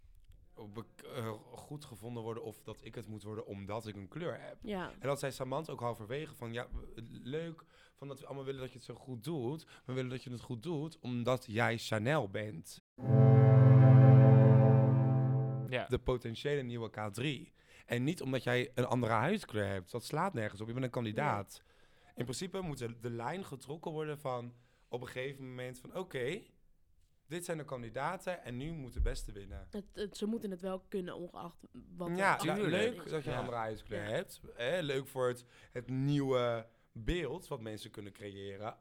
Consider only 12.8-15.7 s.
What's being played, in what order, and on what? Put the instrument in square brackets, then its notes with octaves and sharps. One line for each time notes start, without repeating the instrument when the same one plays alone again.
[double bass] A2 C3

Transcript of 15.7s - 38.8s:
Ja. De potentiële nieuwe K3. En niet omdat jij een andere huidskleur hebt. Dat slaat nergens op. Je bent een kandidaat. In principe moet de, de lijn getrokken worden van op een gegeven moment van, oké, dit zijn de kandidaten en nu moet de beste winnen. Het, het- ze moeten het wel kunnen, ongeacht wat Ja, leuk is. dat je een Ja. andere huidskleur Ja. hebt. Hè? Leuk voor het, het nieuwe beeld wat mensen kunnen creëren.